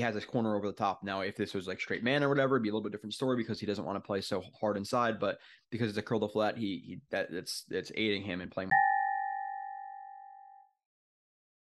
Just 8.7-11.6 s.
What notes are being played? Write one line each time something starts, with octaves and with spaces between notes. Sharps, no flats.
G5 G#5 A6 A#6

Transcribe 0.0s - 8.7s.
has his corner over the top. Now, if this was like straight man or whatever, it'd be a little bit different story because he doesn't want to play so hard inside. But because it's a curl to flat, he he that it's it's aiding him in playing